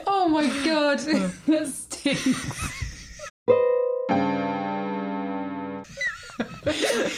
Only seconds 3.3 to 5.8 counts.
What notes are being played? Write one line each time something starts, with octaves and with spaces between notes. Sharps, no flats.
B4 C5 D#5
G2 C#3 G5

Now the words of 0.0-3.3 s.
oh my god, oh. that stinks.